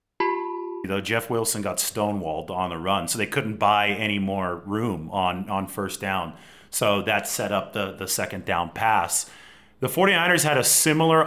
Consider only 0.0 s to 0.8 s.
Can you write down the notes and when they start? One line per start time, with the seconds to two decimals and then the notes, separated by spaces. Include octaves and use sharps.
0.20 F4 G4 A5 B5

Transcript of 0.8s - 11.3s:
though? Jeff Wilson got stonewalled on the run, so they couldn't buy any more room on, on first down. So that set up the, the second down pass. The 49ers had a similar